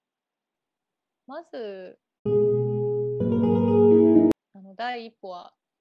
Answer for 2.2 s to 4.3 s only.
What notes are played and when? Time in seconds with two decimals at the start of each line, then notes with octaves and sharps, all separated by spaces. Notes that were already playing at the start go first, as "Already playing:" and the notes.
2.25 B2 G#3 G#4
3.20 G#2 F#3 A#3 B4
3.32 A#4
3.43 G#4
3.55 A#4
3.68 G#4
3.91 E4
4.15 F#3 D#4